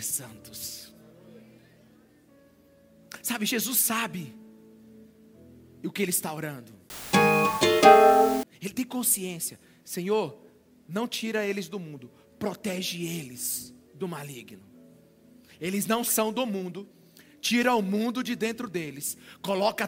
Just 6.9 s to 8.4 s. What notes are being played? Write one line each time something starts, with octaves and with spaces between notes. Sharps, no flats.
D#3 G#3 G#5 C#6
F3
F4 F#4 A4 D#5
A3 C4 G#4 A4 D#5 G5